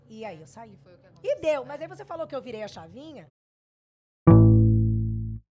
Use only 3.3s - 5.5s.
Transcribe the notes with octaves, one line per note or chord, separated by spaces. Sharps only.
A1 E3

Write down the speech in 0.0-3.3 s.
E aí eu saí. E. E deu, mas aí você falou que eu virei a chavinha.